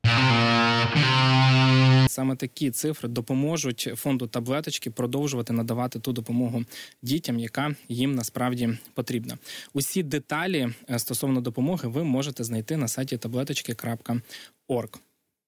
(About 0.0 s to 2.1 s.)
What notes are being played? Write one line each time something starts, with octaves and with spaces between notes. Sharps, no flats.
A#2
C3
A#2
D3
C3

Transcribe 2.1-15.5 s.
Саме такі цифри допоможуть фонду таблеточки продовжувати надавати ту допомогу дітям, яка їм насправді потрібна. Усі деталі е, стосовно допомоги ви можете знайти на сайті таблеточки.орг.